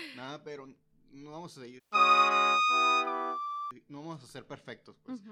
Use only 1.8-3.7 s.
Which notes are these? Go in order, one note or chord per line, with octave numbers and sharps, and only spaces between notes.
G#3 C#4 F#4 D#6
D#6
B3 E4 G4
D6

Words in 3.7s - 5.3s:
no vamos a ser perfectos, pues.